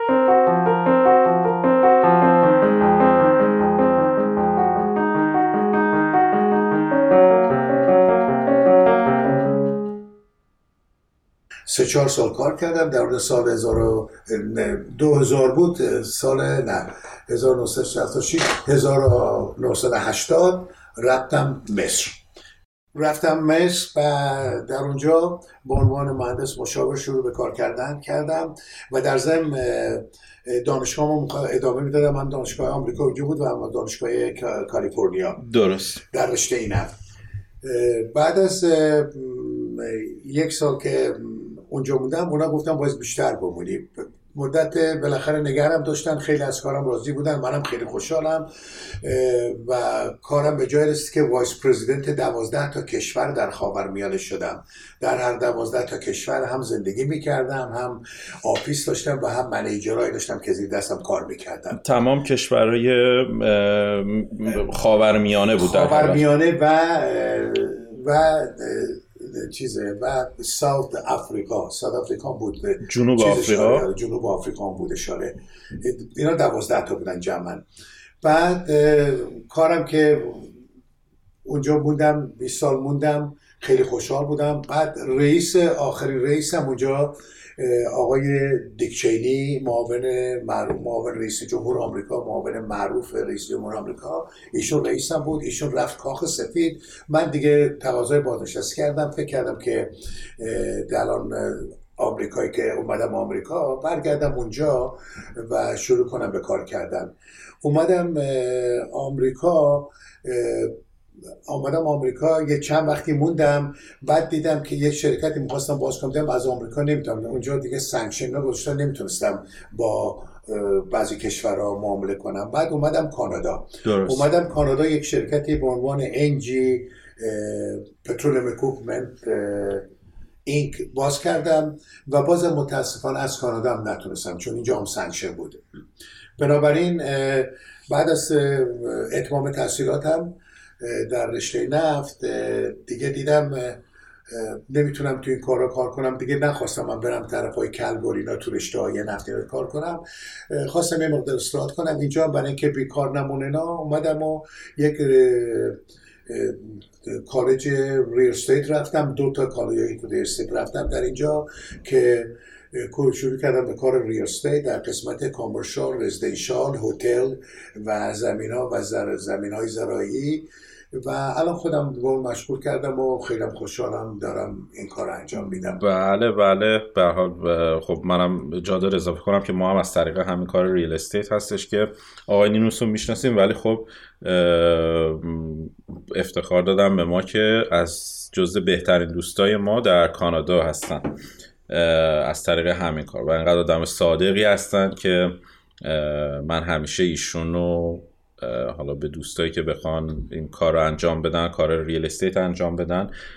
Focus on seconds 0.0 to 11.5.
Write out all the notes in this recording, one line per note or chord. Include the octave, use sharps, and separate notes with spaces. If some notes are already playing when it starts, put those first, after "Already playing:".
Already playing: A#4
C4
F#4
F3
A#4
C4
F#4
F3
A#4
C4
F#4
F3
C4
D#3
G#3
F2
C4
D#3
G#3
F2
C4
D#3
G#3
F2
F#4
G#3
D#4
D#3
F#4
G#3
D#4
D#3
F#4
G#3
D#4
D#3
C#4
F#3
A#3
C3
C#4
F#3
A#3
C3
C#4
F#3
A#3
C3
C#3
G#3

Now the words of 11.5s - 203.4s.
سه چهار سال کار کردم در سال 2000 بود سال نه 1966 1980 رفتم مصر. رفتم مصر و در اونجا به عنوان مهندس مشاور شروع به کار کردن کردم و در ضمن دانشگاه ادامه می‌دادم. هم دانشگاه آمریکا اونجا بود و هم دانشگاه کالیفرنیا. درست. در رشته اینم بعد از یک سال که اونجا بودم اونا گفتن باید بیشتر بمونی. مدت بالاخره نگهم داشتن خیلی از کارم راضی بودن منم خیلی خوشحالم. و کارم به جای رسید که vice president دوازده تا کشور در خاورمیانه شدم. در هر دوازده تا کشور هم زندگی می‌کردم هم office داشتم و هم manager هایی داشتم که زیر دستم کار می‌کردم تمام کشورهای خاورمیانه بود خاورمیانه و و چیزه و ساوت افریقا. ساوت افریقا بود جنوب آفریقا جنوب آفریقا بود اشاره اینا دوازده تا بودن جمعا. بعد کارم که اونجا بودم 20 سال موندم خیلی خوشحال بودم. بعد رئیس آخری رئیسم اونجا آقای دیکچینی معاون معروف معاون رئیس جمهور آمریکا معاون معروف رئیس جمهور آمریکا. ایشون رئیسم بود ایشون رفت کاخ سفید. من دیگه تقاضای بازنشستی کردم فکر کردم که الان آمریکایی که اومدم آمریکا برگردم اونجا و شروع کنم به کار کردن. اومدم آمریکا آمدم آمریکا یه چند وقتی موندم بعد دیدم که یه شرکتی می‌خواستم باز کنم از آمریکا نمی‌تونم. اونجا دیگه سانکشن گذاشتن نمی‌تونستم با بعضی کشورها معامله کنم. بعد اومدم کانادا. درست. اومدم کانادا یک شرکتی به عنوان انجی petroleum equipment Inc باز کردم و باز متاسفانه از کانادا هم نتونستم چون اینجا هم sanction بود. بنابراین بعد از اتمام تحصیلاتم در رشته نفت دیگه دیدم نمی‌تونم تو این کار رو کار کنم. دیگه نخواستم من برم طرف های کلگری اینا تو رشته های نفتی رو کار کنم. خواستم یه مقدار استراحت کنم. اینجا برای اینکه بیکار نمونم اینا اومدم و یک کالج real estate رفتم. دو تا کالج real estate رفتم در اینجا که شروع کردم به کار real estate در قسمت commercial residential هتل و زمین ها و زمین های زراعی. و الان خودم به اون مشغول کردم و خیلی خوشحالم دارم این کار انجام میدم. بله بله. به حال خب منم جا اضافه کنم که ما هم از طریق همین کار real estate هستش که آقای نینوس رو می‌شناسیم ولی خب افتخار دادم به ما که از جزء بهترین دوستای ما در کانادا هستن از طریق همین کار. و اینقدر آدم صادقی هستن که من همیشه ایشون رو حالا به دوستایی که بخوان این کار رو انجام بدن کار ریل استیت انجام بدن